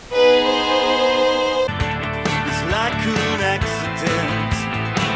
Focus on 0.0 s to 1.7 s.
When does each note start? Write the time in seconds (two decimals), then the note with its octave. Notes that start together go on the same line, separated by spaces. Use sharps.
0.12 B3 D#4 G#4 B4
0.47 C5